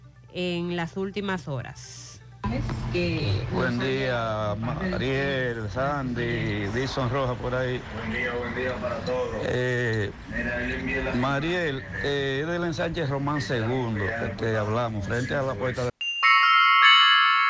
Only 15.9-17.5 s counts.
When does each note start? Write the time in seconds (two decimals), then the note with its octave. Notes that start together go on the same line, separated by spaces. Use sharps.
16.01 F7
16.23 C#6 E6 A#6 C7 C#7
16.43 F6
16.82 D6 G#6 A6 C#7 F#7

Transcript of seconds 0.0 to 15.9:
en las últimas horas. Buen día, Mariel, Sandy, Dison Roja por ahí. Buen día, buen día para todos. Eh, Mariel, eh, es del ensanche Román II que, que hablamos, frente a la puerta de